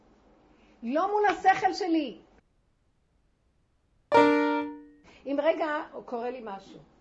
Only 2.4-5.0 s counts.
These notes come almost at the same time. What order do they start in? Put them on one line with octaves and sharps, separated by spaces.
D5 A#4 D4